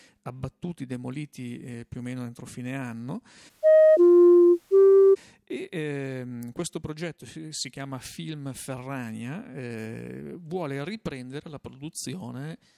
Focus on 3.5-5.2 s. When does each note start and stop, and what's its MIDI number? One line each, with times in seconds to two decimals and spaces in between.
3.64 3.97 75
3.98 4.52 65
4.72 5.13 67